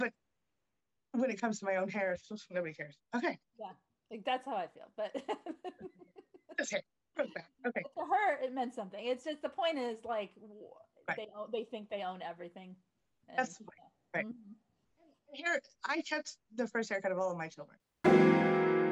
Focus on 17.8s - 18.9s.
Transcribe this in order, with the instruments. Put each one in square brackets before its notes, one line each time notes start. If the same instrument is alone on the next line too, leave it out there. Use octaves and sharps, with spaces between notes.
[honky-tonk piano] E3 F#3 G#3 A#3 C4